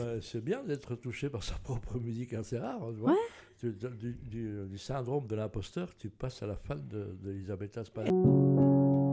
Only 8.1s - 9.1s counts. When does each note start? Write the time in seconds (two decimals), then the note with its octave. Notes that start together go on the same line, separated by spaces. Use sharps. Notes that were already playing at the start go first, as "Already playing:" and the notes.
Already playing: F#3 F#4
8.24 C#3
8.57 C#4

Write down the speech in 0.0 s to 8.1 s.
Bah, c'est bien d'être touché par sa propre musique, hein, c'est rare. Du, syndrome de l'imposteur, tu passes à la fin d'Elisabetta de.